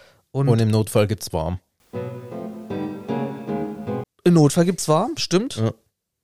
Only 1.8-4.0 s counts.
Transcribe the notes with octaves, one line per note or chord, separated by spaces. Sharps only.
B2 F#3 B3
F3 A3 C4
D3 G3 B3 D#4 G4
C#3 F#3 A#3 D4
D#2 D#3 G#3
B2 G#3 C4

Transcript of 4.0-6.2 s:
im Notfall gibt's warm, stimmt. Ja.